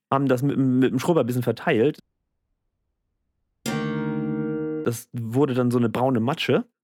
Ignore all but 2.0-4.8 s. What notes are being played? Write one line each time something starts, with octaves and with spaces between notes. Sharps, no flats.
D2 D#3 A#3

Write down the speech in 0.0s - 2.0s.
Haben das mit, mit dem Schrubber ein bisschen verteilt.